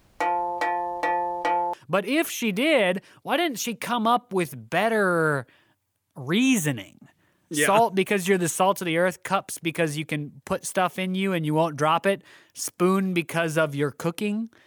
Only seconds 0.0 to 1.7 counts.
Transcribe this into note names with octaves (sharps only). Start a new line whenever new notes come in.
F3
F3
F3
F3